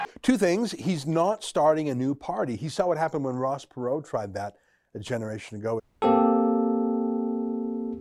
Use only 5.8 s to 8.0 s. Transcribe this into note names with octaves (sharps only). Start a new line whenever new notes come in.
A#3 C4 G4 A4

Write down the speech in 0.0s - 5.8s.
Two things. He's not starting a new party. He saw what happened when Ross Perot tried that a generation ago.